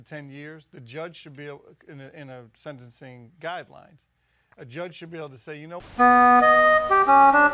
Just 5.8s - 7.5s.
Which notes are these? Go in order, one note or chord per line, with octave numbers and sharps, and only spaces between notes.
B3
D#5
G4
C#4
D4